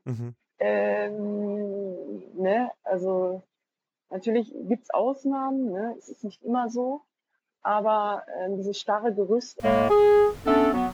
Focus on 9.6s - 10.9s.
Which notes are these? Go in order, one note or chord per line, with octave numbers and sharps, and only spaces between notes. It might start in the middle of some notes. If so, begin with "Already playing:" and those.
A2 G#3 A#3
G#4
A3 B3 C#4 D4 A4
F#3 B3